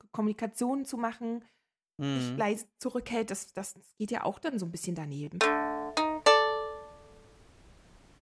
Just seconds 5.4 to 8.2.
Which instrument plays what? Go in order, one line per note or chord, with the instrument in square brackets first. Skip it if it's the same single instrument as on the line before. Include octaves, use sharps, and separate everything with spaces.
[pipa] D3 A3
D#4
A4 D5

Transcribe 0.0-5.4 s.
Kommunikation zu machen, Mhm. leise zurückhält. Das, das geht ja auch dann so ein bisschen daneben,